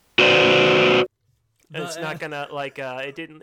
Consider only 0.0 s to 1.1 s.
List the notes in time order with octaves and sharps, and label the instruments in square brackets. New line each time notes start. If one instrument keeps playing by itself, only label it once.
[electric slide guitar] F#4 B4 C5 D5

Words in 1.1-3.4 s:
It's not uh, gonna like uh, it didn't.